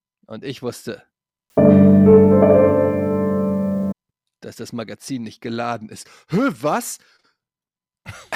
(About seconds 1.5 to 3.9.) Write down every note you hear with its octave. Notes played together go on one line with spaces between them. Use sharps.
G2 D3 A3 D5
A4
C5
D5
C5